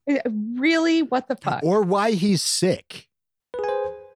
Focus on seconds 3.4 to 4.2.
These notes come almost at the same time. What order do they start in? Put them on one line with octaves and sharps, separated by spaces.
B4 G#4 G#5 C5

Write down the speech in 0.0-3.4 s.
Eh, Really? What the fuck? Or why he's sick.